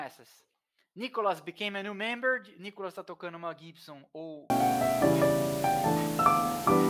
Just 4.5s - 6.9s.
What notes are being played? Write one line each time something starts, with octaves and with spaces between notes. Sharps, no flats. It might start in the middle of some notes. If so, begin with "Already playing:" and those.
Already playing: B2 A3 C#4 E4 G5
F#5
E5
C#3 E3 G3 C#4 E4 D5
D5
G5
E3 A3 D4 A5
E6
D6
E3 G3 B3 D4 D6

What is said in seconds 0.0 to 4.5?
essas. Nicholas became a new member. Nicholas está tocando uma Gibson ou